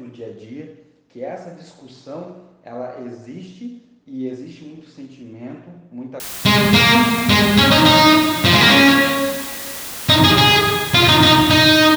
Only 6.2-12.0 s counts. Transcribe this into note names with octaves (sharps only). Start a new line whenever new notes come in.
G#3
A#3
G#3
C#4
D#4
D#4
F3
G#3
A#3
C#4
D#4
G#4
G#4
F4
D#4
D#4
D#4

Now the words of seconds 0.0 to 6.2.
no dia a dia que essa discussão ela existe e existe muito sentimento, muita